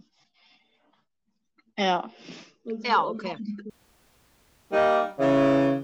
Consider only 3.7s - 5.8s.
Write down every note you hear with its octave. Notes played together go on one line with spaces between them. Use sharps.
G3 A#3 D#4
C#3 E3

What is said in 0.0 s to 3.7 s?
Ja. Ja, okay.